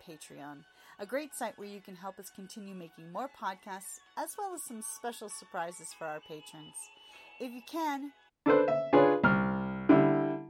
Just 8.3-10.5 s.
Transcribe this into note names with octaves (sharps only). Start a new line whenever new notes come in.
D4 A4 B4 C5
E5
D4 F4 G#4 B4 C#5
C2 F6
D3 G3 E4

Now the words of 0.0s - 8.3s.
Patreon, a great site where you can help us continue making more podcasts, as well as some special surprises for our patrons. If you can,